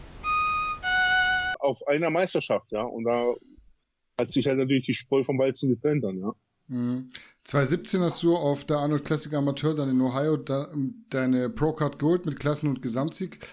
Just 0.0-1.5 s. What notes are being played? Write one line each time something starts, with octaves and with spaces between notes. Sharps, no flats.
D#6
F#5